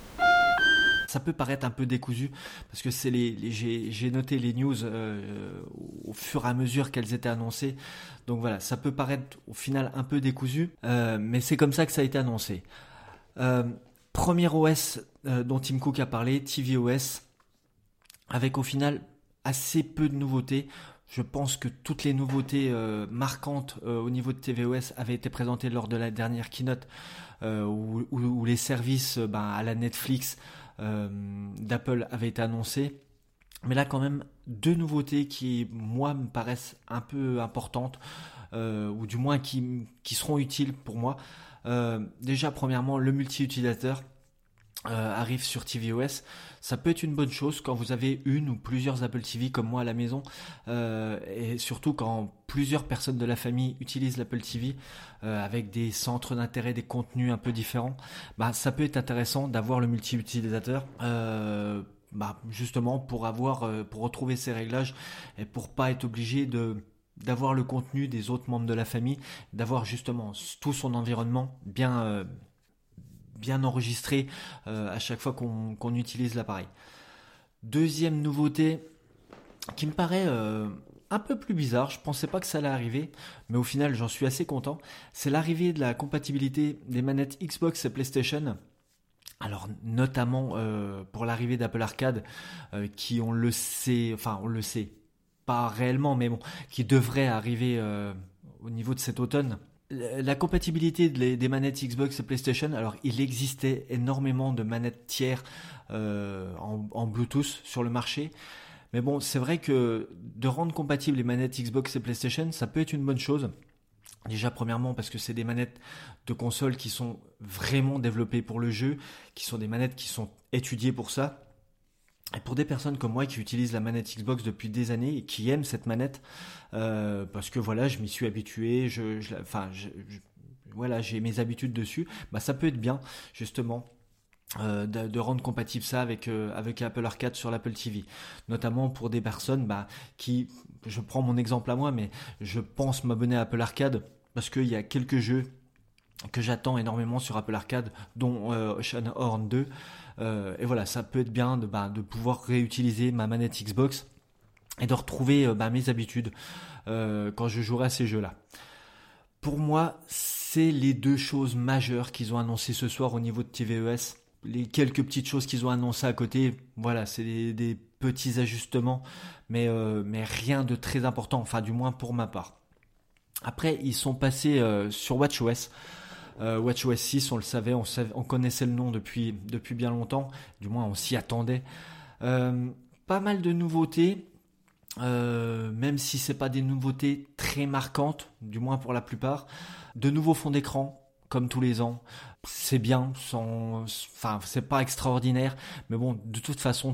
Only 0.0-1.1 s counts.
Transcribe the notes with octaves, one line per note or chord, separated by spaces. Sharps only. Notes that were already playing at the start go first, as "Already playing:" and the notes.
F5
G6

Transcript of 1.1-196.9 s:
ça peut paraître un peu décousu parce que c'est les, j'ai noté les news euh, au fur et à mesure qu'elles étaient annoncées. Donc voilà, ça peut paraître au final un peu décousu, euh, mais c'est comme ça que ça a été annoncé. premier OS dont Tim Cook a parlé, tvOS, avec au final assez peu de nouveautés. Je pense que toutes les nouveautés marquantes au niveau de tvOS avaient été présentées lors de la dernière keynote euh, où, les services euh, ben, à la Netflix euh, d'Apple avaient été annoncés. Mais là quand même deux nouveautés qui moi me paraissent un peu importantes ou du moins qui, qui seront utiles pour moi. déjà premièrement le multi-utilisateur euh, arrive sur tvOS, ça peut être une bonne chose quand vous avez une ou plusieurs Apple TV comme moi à la maison, euh, et surtout quand plusieurs personnes de la famille utilisent l'Apple TV euh, avec des centres d'intérêt, des contenus un peu différents. Bah, ça peut être intéressant d'avoir le multi-utilisateur. bah, justement pour avoir pour retrouver ses réglages et pour pas être obligé de d'avoir le contenu des autres membres de la famille, d'avoir justement tout son environnement bien bien enregistré euh, à chaque fois qu'on utilise l'appareil. Deuxième nouveauté qui me paraît euh, un peu plus bizarre, je pensais pas que ça allait arriver, mais au final j'en suis assez content, c'est l'arrivée de la compatibilité des manettes Xbox et PlayStation. Alors notamment euh, pour l'arrivée d'Apple Arcade, qui on le sait, enfin on le sait pas réellement, mais bon, qui devrait arriver au niveau de cet automne la compatibilité des manettes Xbox et PlayStation, alors il existait énormément de manettes tiers euh, en, Bluetooth sur le marché, mais bon, c'est vrai que de rendre compatibles les manettes Xbox et PlayStation, ça peut être une bonne chose. Déjà premièrement parce que c'est des manettes de console qui sont vraiment développées pour le jeu, qui sont des manettes qui sont étudiées pour ça. Et pour des personnes comme moi qui utilisent la manette Xbox depuis des années et qui aiment cette manette, euh, parce que voilà, je m'y suis habitué, je, je enfin, je, voilà, j'ai mes habitudes dessus, bah ça peut être bien justement. Euh, de, de, rendre compatible ça avec euh, avec Apple Arcade sur l'Apple TV, notamment pour des personnes bah, qui, je prends mon exemple à moi, mais je pense m'abonner à Apple Arcade parce qu'il y a quelques jeux que j'attends énormément sur Apple Arcade, dont euh, Ocean Horn 2. Euh, et voilà, ça peut être bien de, bah, de pouvoir réutiliser ma manette Xbox et de retrouver euh, bah, mes habitudes quand je jouerai à ces jeux-là. Pour moi, c'est les deux choses majeures qu'ils ont annoncées ce soir au niveau de TVES. Les quelques petites choses qu'ils ont annoncées à côté, voilà, c'est des, des, petits ajustements, mais, mais rien de très important, enfin du moins pour ma part. Après, ils sont passés sur WatchOS. WatchOS 6, on le savait, on, connaissait le nom depuis depuis bien longtemps. Du moins, on s'y attendait. pas mal de nouveautés. Euh, même si c'est pas des nouveautés très marquantes, du moins pour la plupart, de nouveaux fonds d'écran comme tous les ans, c'est bien, enfin c'est pas extraordinaire, mais bon de toute façon